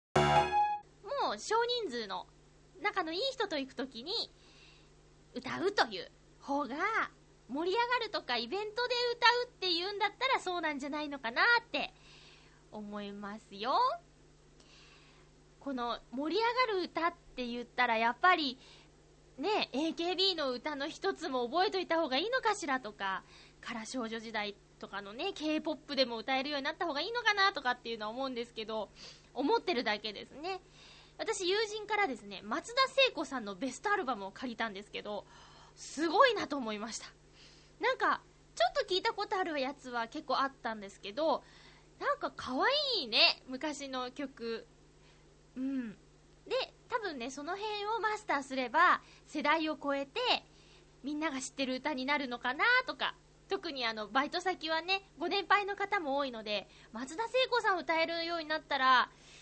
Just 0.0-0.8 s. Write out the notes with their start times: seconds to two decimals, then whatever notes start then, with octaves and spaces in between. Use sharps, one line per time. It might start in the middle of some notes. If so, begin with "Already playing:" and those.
0.16 D2
0.36 G#5